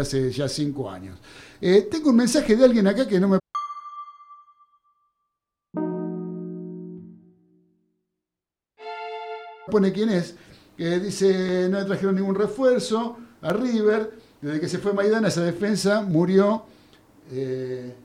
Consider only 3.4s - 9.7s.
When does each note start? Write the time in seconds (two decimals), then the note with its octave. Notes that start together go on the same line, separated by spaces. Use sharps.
3.55 D6
5.74 F3 A3 D#4 F#4
8.80 A4 F5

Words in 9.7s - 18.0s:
pone quién es, que dice no trajeron ningún refuerzo a River, desde que se fue Maidana esa defensa murió eh,